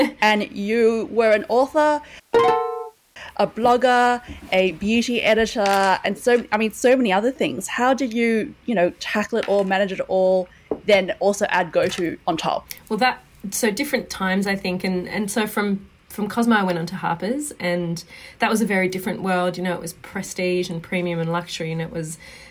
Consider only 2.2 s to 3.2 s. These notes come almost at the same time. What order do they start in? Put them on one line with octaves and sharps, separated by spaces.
A#4 C6 F#5 A4